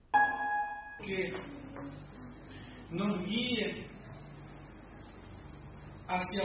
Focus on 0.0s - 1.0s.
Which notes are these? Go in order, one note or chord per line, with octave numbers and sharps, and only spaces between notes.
G#5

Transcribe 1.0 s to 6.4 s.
que nos guíe hacia